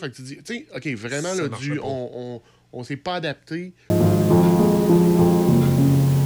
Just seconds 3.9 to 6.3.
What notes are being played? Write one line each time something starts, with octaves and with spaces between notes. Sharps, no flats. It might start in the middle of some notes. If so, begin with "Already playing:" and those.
Already playing: G#2 F3
G#1
F2
G#3
F3
F2
F#1
C#3